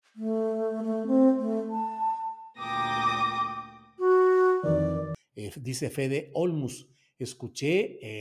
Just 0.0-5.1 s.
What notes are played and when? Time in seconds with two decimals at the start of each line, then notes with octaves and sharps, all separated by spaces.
0.16 A3
0.83 A3
1.07 C4
1.39 A3
1.71 A5
2.59 D2 A#2 G5 D6 D#6 A#6
3.99 F#4
4.63 F2 D#3 E3 D5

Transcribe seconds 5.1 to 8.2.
Eh, dice Fede Olmus. escuché